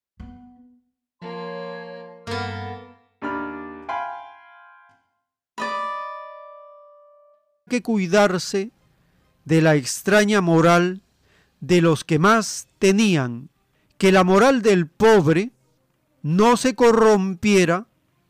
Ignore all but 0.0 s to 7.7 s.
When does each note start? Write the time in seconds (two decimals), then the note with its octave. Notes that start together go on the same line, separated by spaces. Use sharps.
0.20 B3
1.22 F3 A#3 C#5 A5 C6
2.27 G2 A#3 B3 A4 F6
3.22 D#2 D4 B5 F6
3.89 F5 G5 G#5 B5 C6
5.58 D5 D#5 B5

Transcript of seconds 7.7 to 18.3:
que cuidarse de la extraña moral de los que más tenían, que la moral del pobre no se corrompiera